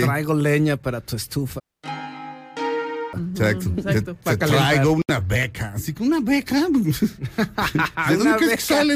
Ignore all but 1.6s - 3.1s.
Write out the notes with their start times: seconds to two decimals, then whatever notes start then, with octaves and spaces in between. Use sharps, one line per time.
1.83 D#3 C4 G#5
2.57 C#4 D#4 A#4